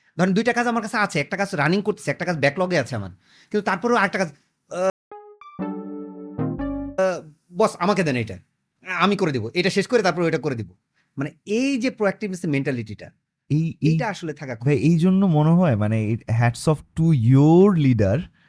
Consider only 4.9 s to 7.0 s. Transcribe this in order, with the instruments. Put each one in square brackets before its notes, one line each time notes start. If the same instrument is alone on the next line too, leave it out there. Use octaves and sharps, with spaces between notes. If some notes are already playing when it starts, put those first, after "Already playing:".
[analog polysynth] G#4
D6
F#3 G3 D4 A4
A#2 D#3 G#3 C4 F4
G1 C#4 D5